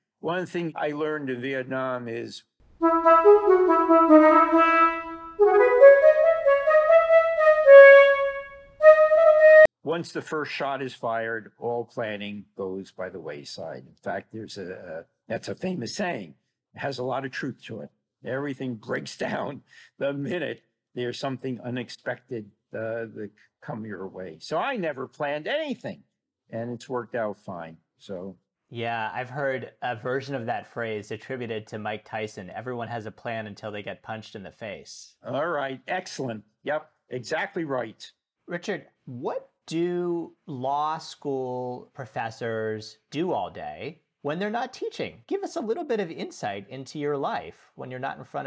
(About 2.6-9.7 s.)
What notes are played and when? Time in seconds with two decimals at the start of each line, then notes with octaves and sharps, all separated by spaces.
2.81 E4
3.02 E4
3.24 G#4
3.46 F#4
3.66 E4
3.88 E4
4.09 D#4
4.19 D#4
4.30 E4
4.52 E4
5.38 G#4
5.45 F#4
5.52 G#4
5.58 B4
5.80 C#5
6.01 D#5
6.23 E5
6.45 C#5
6.66 D#5
6.88 E5
7.09 E5
7.37 D#5
7.66 C#5
8.81 D#5
9.09 D#5
9.17 E5
9.24 D#5
9.38 D#5